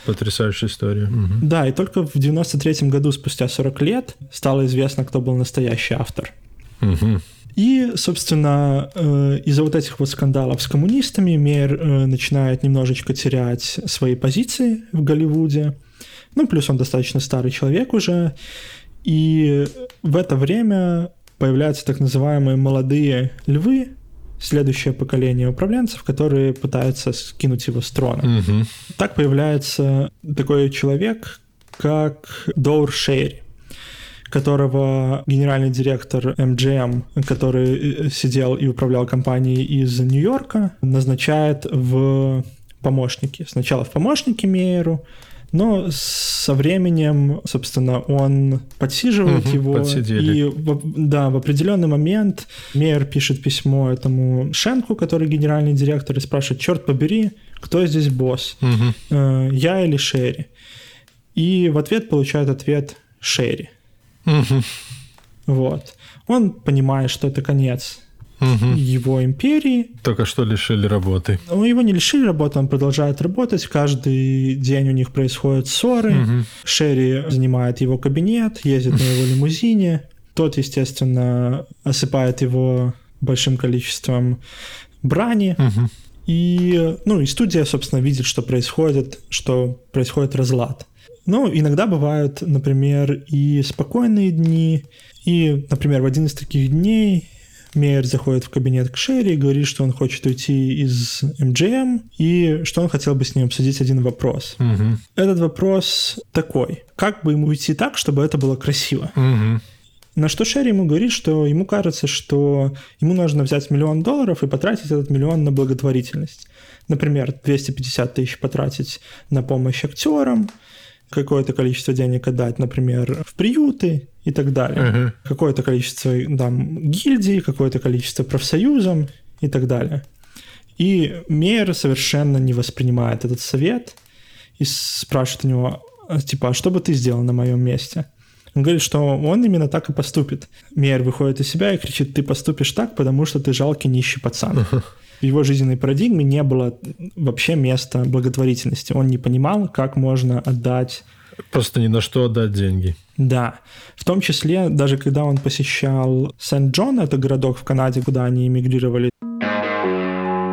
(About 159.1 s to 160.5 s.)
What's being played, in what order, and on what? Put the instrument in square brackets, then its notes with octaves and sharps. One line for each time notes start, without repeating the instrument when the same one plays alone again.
[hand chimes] A#3
[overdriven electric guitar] G#2 [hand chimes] D#5
[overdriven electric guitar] G#2 [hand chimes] A#4
[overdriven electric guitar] F#2 [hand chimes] F#4
[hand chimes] C#4
G#5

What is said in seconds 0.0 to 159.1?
Потрясающая история. Угу. Да, и только в 93 году, спустя 40 лет, стало известно, кто был настоящий автор. Угу. И, собственно, э, из-за вот этих вот скандалов с коммунистами Мейер э, начинает немножечко терять свои позиции в Голливуде. Ну, плюс он достаточно старый человек уже. И в это время появляются так называемые молодые львы, следующее поколение управленцев, которые пытаются скинуть его с трона. Угу. Так появляется такой человек, как Доур Шерри которого генеральный директор MGM, который э, сидел и управлял компанией из Нью-Йорка, назначает в помощники. Сначала в помощники Мейеру, но со временем, собственно, он подсиживает угу, его. Подсидели. И да, в определенный момент Мейер пишет письмо этому Шенку, который генеральный директор, и спрашивает, черт побери, кто здесь босс? Угу. Я или Шерри? И в ответ получает ответ Шерри. Угу. Вот. Он понимает, что это конец угу. его империи. Только что лишили работы. Ну, его не лишили работы, он продолжает работать. Каждый день у них происходят ссоры. Угу. Шерри занимает его кабинет, ездит на его лимузине. Тот, естественно, осыпает его большим количеством брани. Угу. И, ну, и студия, собственно, видит, что происходит, что происходит разлад. Ну, иногда бывают, например, и спокойные дни. И, например, в один из таких дней Мейер заходит в кабинет к Шерри и говорит, что он хочет уйти из MGM и что он хотел бы с ним обсудить один вопрос. Угу. Этот вопрос такой. Как бы ему уйти так, чтобы это было красиво? Угу. На что Шерри ему говорит, что ему кажется, что ему нужно взять миллион долларов и потратить этот миллион на благотворительность. Например, 250 тысяч потратить на помощь актерам, какое-то количество денег отдать, например, в приюты и так далее. Uh-huh. Какое-то количество там гильдий, какое-то количество профсоюзом и так далее. И Мейер совершенно не воспринимает этот совет и спрашивает у него, «А, типа, а что бы ты сделал на моем месте? Он говорит, что он именно так и поступит. Мейер выходит из себя и кричит, ты поступишь так, потому что ты жалкий нищий пацан. Uh-huh в его жизненной парадигме не было вообще места благотворительности. Он не понимал, как можно отдать... Просто ни на что отдать деньги. Да. В том числе, даже когда он посещал Сент-Джон, это городок в Канаде, куда они эмигрировали